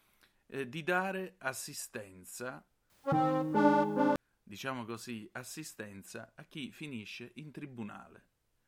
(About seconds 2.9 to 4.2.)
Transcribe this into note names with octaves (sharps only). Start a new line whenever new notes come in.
C#4
D#3 C4
G#3 D4
C4 D4